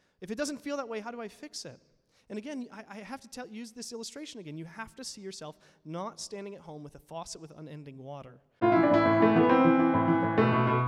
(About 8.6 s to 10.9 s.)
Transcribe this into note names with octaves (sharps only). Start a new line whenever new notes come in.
A2 F4
E3 E4
D4
A2 E4
A2
E3 A3
E3 B3
E3 C4
E3
E3
A2
E3
A2
B2 A3
B2
B2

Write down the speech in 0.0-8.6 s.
If it doesn't feel that way, how do I fix it? And again, I, I have to tell, use this illustration again. You have to see yourself not standing at home with a faucet with unending water